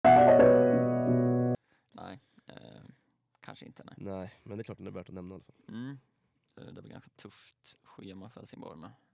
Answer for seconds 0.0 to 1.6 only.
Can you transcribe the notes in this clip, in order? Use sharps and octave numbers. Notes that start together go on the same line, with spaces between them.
B2 E5 F#5
D5 E5
C#5 D#5
B2 B4 C#5
B2
B2